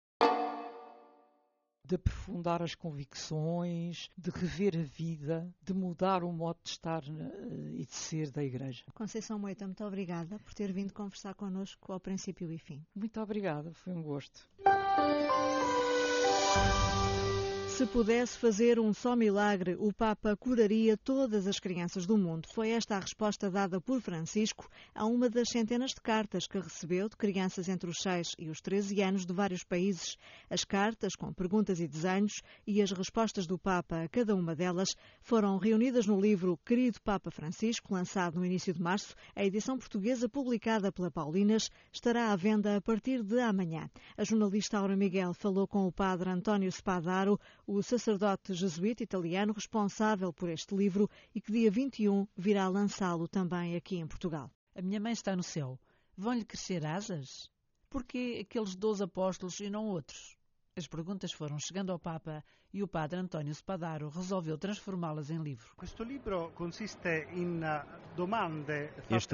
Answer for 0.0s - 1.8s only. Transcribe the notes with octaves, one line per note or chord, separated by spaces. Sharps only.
A#3 D4 F#4